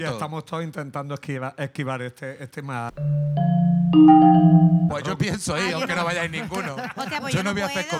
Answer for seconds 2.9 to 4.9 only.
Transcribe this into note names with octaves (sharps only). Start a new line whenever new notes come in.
D3
F3
D#4
G5
F3
E3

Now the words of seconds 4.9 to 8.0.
Pues yo pienso ir, aunque no- vayáis ninguno. Hostia, pues yo yo no no voy a hacer puedo.